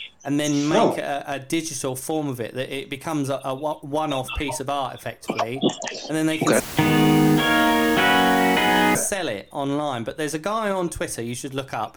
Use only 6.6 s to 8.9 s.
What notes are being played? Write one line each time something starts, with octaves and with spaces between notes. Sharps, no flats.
D#3 G#3 B3
A#3 D#4 A#4 C#5
F#3 A#3 C#4 F#4 B4
F#3 B3 D#4 G#4 B4